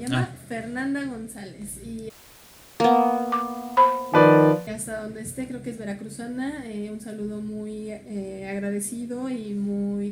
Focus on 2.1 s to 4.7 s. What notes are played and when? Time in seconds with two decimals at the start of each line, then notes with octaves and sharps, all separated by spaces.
2.80 A#3 B3
3.32 D6
3.77 C5 B5
4.14 D#3 F3 B4 D5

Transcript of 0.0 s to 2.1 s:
llama ah. Fernanda González y